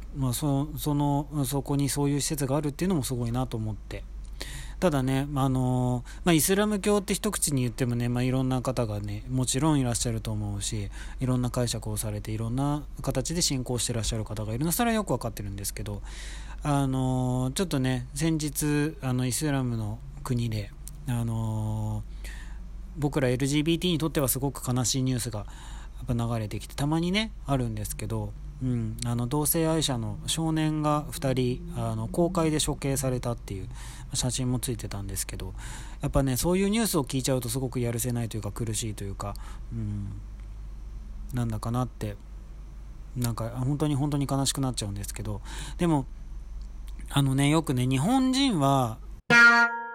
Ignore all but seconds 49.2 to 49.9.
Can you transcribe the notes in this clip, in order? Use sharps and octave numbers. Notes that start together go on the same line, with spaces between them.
A#3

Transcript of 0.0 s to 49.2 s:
まあ、そそのそこにそういう施設があるっていうのもすごいなと思って。ただね、あのまあ、イスラム教って一口に言ってもね、まあ、いろんな方がね、もちろんいらっしゃると思うし、いろんな解釈をされて、いろんな形で信仰してらっしゃる方がいる。のそれはよくわかってるんですけど、あのちょっとね、先日、あの、イスラムの国で、あの 僕ら LGBT にとってはすごく悲しいニュースが やっぱ流れてきて、たまにね、あるんですけど、うん、あの同性愛者の少年が2人あの公開で処刑されたっていう 写真もついてたんですけどやっぱねそういうニュースを聞いちゃうとすごくやるせないというか苦しいというか、うん、なんだかなってなんか本当に本当に悲しくなっちゃうんですけどでもあのねよくね日本人は